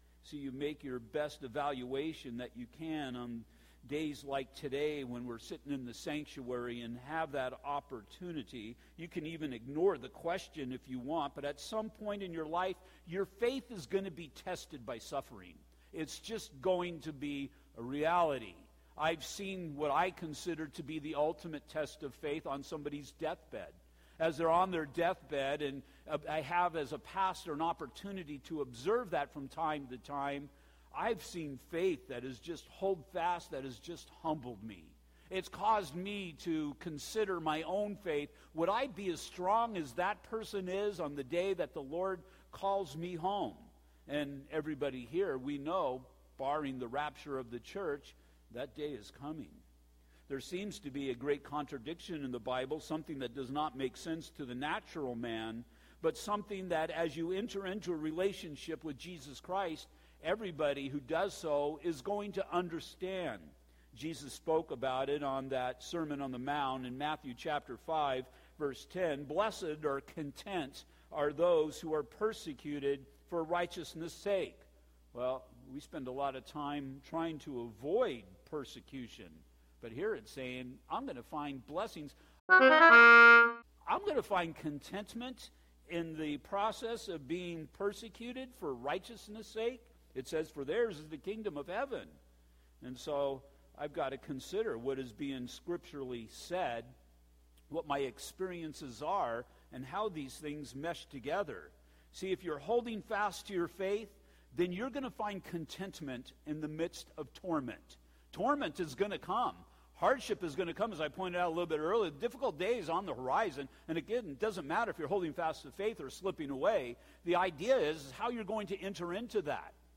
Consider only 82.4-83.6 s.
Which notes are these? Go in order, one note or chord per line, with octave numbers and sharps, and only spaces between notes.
F#4
C4
D#4
E4
A#3